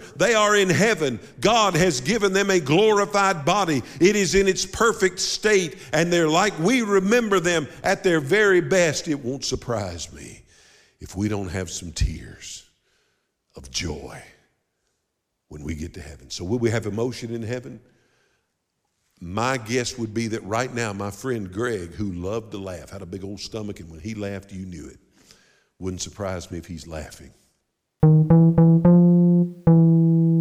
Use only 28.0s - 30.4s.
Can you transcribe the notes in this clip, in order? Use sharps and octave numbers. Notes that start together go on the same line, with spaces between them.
D#3
E3
E3
F3
E3